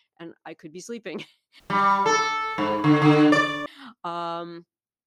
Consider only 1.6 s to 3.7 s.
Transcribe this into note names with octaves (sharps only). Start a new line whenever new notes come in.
G3
A4
G#2
D3
D3
D5